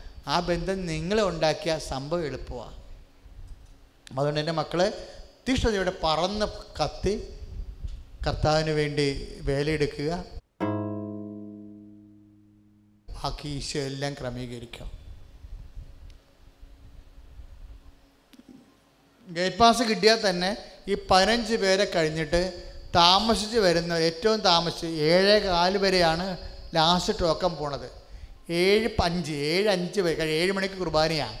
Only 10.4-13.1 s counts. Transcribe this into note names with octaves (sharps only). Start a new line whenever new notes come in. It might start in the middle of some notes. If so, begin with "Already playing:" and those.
G#2 E4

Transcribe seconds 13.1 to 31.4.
ബാക്കി ഈശോ എല്ലാം ക്രമീകരിക്കുക ഗേറ്റ് പാസ് കിട്ടിയാൽ തന്നെ ഈ പതിനഞ്ച് പേരെ കഴിഞ്ഞിട്ട് താമസിച്ച് വരുന്ന ഏറ്റവും താമസിച്ച് ഏഴേ കാൽ വരെയാണ് ലാസ്റ്റ് ടോക്കൺ പോണത്. ഏഴ് അഞ്ച് ഏഴ് അഞ്ച് വരെ കഴി- ഏഴ് മണിക്ക് കുർബാനയാണ്.